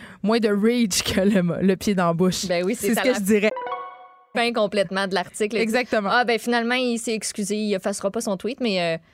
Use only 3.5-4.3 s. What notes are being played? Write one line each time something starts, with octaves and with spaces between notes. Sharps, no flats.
C5
B5
B4
F#5
C#6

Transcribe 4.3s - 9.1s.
fin complètement de l'article. Exactement. Ah ben finalement, il s'est excusé, il effacera pas son tweet, mais euh,